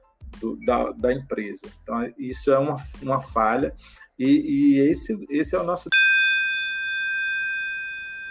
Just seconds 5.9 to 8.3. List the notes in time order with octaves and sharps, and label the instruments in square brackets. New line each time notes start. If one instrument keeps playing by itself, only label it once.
[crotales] G6 D#7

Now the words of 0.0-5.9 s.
do, da, da, empresa. Então, isso é uma, uma falha, e, e esse, esse é o nosso